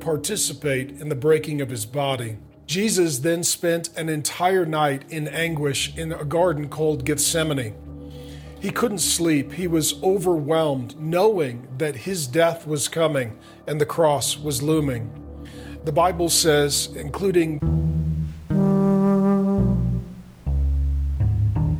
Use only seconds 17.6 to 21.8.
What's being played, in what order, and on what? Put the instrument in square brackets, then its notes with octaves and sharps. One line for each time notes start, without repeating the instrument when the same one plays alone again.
[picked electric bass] D#2 E3
[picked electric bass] D#3 [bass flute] G3
[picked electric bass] B1 F3
C#2
D1 G#2
E1 A#1 D#3 D4